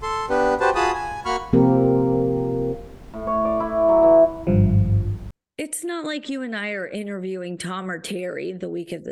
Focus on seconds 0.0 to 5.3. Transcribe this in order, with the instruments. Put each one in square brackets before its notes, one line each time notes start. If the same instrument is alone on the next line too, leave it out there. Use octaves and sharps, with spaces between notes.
[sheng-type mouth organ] A4 C6
B3 D4 G4 B4
F#4 G4 B4 C5 A5
F4 F#4 G#4 A5 B5 D#6
G#5
A#3 F#4 B5 C#6 F6
[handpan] C3 F3 A#3 C4 G4 A#4
[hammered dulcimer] A2
C#5
D5
E4
F#3
E3
[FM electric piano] G#1 G2 F3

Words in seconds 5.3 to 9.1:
it's not like you and I are interviewing Tom or Terry the week of the